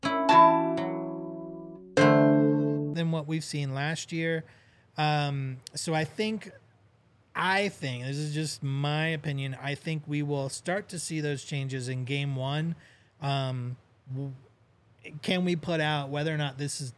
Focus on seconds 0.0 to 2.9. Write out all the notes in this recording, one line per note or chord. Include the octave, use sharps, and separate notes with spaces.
C#4 E4
E3 E4 F#4 A5
F#3
D3 E3 A3 C5